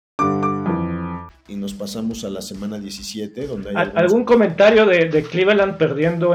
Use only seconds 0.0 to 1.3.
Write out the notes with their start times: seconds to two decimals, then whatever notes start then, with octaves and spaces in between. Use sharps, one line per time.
0.19 G2 D3 D6
0.43 D6
0.66 F2 E3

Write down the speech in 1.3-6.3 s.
y nos pasamos a la semana 17, donde hay ¿Algún comentario de, de, Cleveland perdiendo